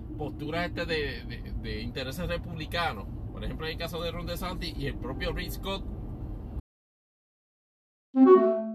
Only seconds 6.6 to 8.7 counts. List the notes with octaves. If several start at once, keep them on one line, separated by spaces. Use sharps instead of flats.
C4
F#4
A3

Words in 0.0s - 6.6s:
posturas este de, de, intereses republicanos. Por ejemplo, en el caso de Ron DeSantis y el propio Rick Scott